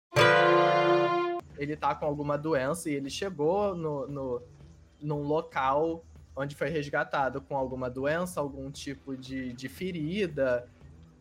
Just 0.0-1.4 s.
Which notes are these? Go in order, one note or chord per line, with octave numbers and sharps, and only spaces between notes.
D3 F3 F4 B4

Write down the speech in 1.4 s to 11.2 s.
ele está com alguma doença e ele chegou no, no, num local onde foi resgatado com alguma doença, algum tipo de, de ferida,